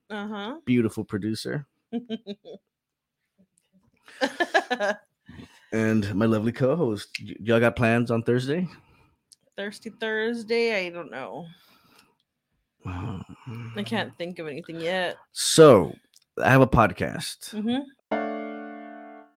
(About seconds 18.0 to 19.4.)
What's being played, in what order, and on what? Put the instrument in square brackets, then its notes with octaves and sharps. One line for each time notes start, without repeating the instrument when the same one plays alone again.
[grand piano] A3 D4 C#5 F5 F#5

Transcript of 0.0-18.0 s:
uh huh. beautiful producer, and my lovely co-host. Y- y'all got plans on Thursday? Thirsty Thursday. I don't know. I can't think of anything yet. So I have a podcast hmm